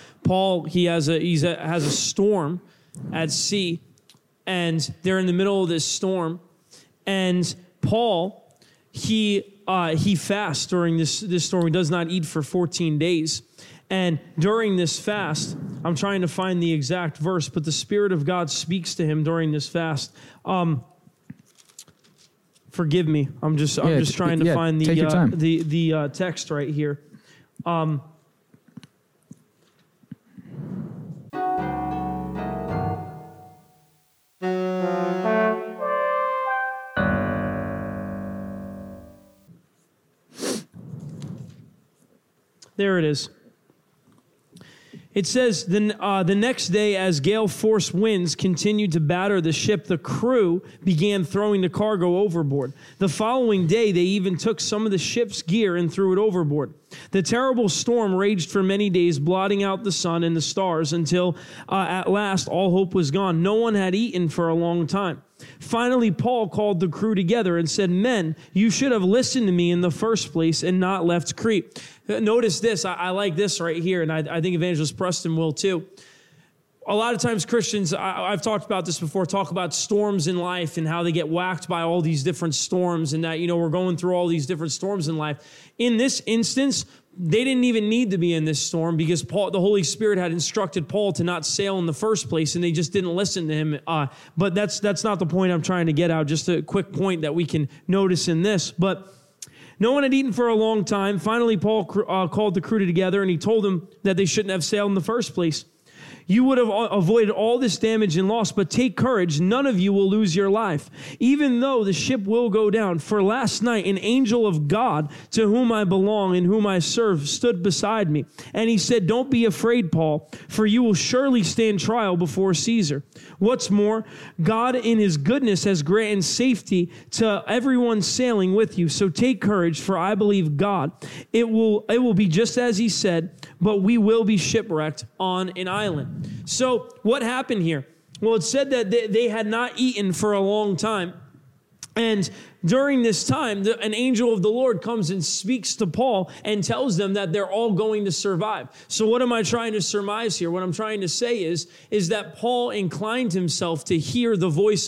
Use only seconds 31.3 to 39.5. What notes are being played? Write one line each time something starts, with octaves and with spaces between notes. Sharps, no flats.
C#4 D#4 F#4 G#4
C#2 F#3 B3 C5
A4 C#5
G#3 A#3 B3 E4 A4 D#5
E1 G2 C3 D#3 B3 F5
F#3
F3
A3
C5 D5
G5
G1 D#2 G3 C#5 D5 F#6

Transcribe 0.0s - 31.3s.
Paul he has a he's a, has a storm at sea, and they're in the middle of this storm, and Paul he uh, he fasts during this this storm. He does not eat for 14 days. And during this fast, I'm trying to find the exact verse, but the Spirit of God speaks to him during this fast. Um, forgive me. I'm just I'm Yeah, just trying to yeah, find the uh, the the uh, text right here. Um,